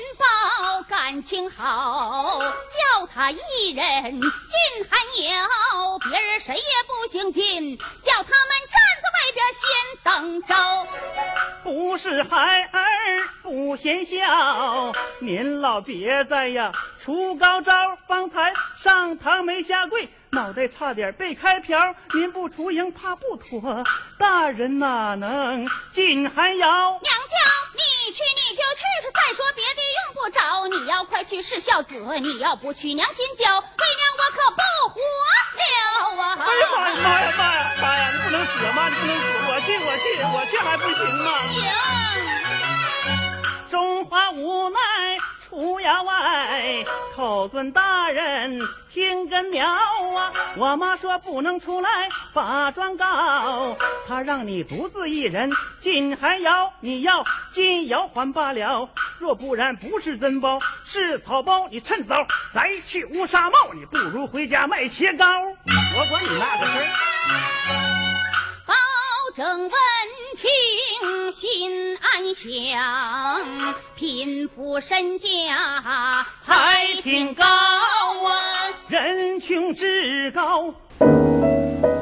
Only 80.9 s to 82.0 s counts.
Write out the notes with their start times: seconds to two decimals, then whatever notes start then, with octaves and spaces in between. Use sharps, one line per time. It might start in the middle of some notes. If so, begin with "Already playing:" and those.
81.01 E2 D#3 A#3 C#4 B4 D#5
81.42 C#5 E5
81.83 B4 D#5